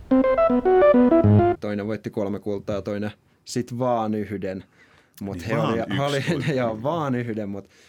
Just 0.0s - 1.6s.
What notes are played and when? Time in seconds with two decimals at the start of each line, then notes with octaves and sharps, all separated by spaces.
0.11 C4
0.24 C5
0.38 E5
0.50 B3
0.65 F#4
0.82 D5
0.94 B3
1.11 E4
1.24 G#2
1.39 F4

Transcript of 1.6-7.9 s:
Toinen voitti kolme kultaa, toinen sitten vaan yhden. Mutta Niin he vaan oli, yksi oli joo, vaan yhden, mutta